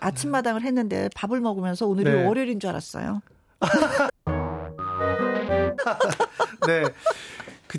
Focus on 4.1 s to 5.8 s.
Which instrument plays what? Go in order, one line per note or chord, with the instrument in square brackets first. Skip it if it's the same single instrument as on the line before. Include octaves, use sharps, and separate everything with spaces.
[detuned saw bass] E2 [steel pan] D#3 C#5
[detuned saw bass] F#2 [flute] D#6
[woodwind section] A#4 B4 D#5
[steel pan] G3 B3 C5
[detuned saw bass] G#3
[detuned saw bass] F2 [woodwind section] G4 [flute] D5